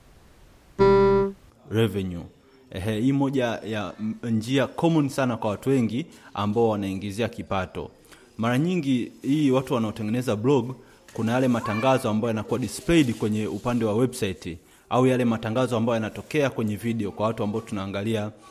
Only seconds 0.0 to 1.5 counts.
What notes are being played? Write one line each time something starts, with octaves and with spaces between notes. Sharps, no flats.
E1 G3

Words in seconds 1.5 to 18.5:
revenue. Ehe, hii moja ya njia common sana kwa watu wengi ambao wanaingizia kipato. Mara nyingi hii watu wanaotengeneza blog kuna yale matangazo ambayo yanakuwa displayed kwenye upande wa website au yale matangazo ambayo yanatokea kwenye video kwa watu ambao tunaangalia